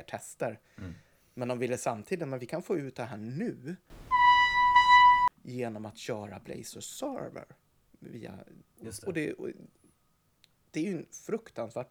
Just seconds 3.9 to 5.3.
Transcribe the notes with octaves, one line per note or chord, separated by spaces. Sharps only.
B5
B5